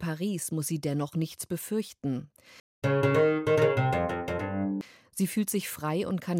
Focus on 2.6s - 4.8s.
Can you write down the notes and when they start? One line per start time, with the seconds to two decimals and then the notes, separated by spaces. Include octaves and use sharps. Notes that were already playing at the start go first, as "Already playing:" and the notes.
2.84 C#3
3.03 C#3
3.14 D#3
3.47 D#3
3.58 D#3
3.62 C#3
3.77 C3
3.93 F2
4.09 F2
4.28 F2
4.39 G2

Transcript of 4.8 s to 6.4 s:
Sie fühlt sich frei und kann